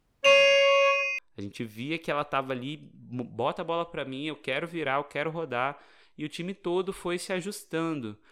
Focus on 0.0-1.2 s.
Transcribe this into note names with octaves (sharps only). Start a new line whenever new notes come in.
C#5 C7 D#7 F7